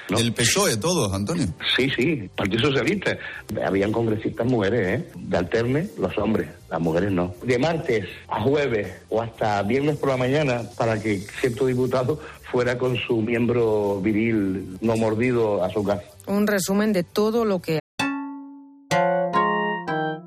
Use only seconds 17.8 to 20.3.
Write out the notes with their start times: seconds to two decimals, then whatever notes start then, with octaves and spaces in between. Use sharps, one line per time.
17.99 C#4 A5
18.91 F3 C#5 F#5
19.33 G#3 F4 C#5 A#5
19.88 D#3 E4 G5